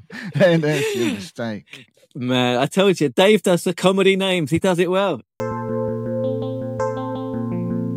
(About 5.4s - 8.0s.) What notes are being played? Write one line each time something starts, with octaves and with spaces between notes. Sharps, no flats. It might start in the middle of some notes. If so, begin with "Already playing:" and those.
Already playing: A#2 A4 C5
A#2
A#2
A#2
A#2
C4
C4
A#2
A#2 A4 C5
C4
C4
A#2
F3
A#2